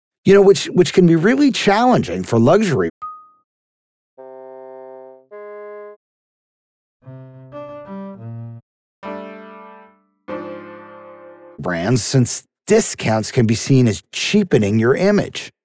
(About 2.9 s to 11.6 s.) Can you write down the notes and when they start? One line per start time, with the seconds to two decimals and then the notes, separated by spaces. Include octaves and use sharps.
3.02 D#6
4.18 C3
5.32 G#3
7.03 C3
7.52 D4
7.85 G3
8.18 A#2
9.03 G3 A3 D4
10.28 G#2 F3 D4